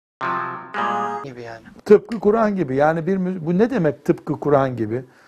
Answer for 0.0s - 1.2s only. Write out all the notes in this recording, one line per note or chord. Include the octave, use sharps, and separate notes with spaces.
C3 F3 F#3
A#2 G3 G#3 G#4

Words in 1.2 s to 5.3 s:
gibi yani. Tıpkı Kur'an gibi. Yani bir bu ne demek tıpkı Kur'an gibi?